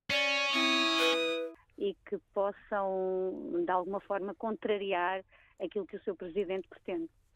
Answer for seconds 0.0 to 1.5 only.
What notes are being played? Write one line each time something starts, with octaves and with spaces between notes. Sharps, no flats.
C#4 D5
C4 E4 D#6
B4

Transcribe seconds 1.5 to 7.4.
e que possam de alguma forma contrariar aquilo que o seu Presidente pretende.